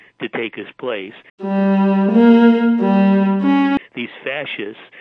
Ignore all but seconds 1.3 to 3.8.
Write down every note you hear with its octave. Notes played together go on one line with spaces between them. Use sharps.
G3
A#3
G3
C#4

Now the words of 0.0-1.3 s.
to take his place.